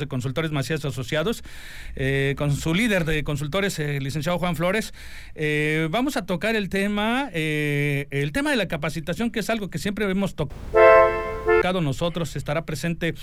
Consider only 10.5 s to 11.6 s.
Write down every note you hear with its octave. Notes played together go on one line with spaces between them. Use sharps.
F4 A4 C5 E5
F4 A4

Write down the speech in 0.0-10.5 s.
de consultores Macías Asociados, eh, con su líder de consultores, el eh, licenciado Juan Flores. vamos a tocar el tema, el tema de la capacitación, que es algo que siempre hemos tocado